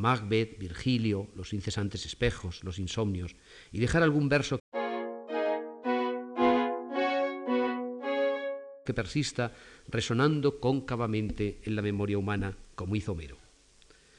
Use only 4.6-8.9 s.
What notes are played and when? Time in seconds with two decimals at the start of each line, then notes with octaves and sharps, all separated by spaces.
4.74 A#3 F4 G#4 C#5
5.29 A#3 D#4 G#4 D#5
5.83 B3 F#4 B4
6.37 B3 F4 G#4
6.92 C#4 F#4 C#5
7.47 B3 F#4
8.00 C#4 G#4 C#5